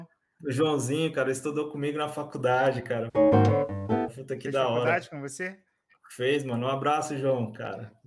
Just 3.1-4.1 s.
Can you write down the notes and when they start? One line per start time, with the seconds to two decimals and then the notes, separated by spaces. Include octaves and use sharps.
3.15 D2 D#4 G#4 C#5
3.31 G#2 D#3 A#3 F#4 C5 G5
3.47 D3 B3 C5 C#5
3.69 G2
3.89 B3 E4 G4 A4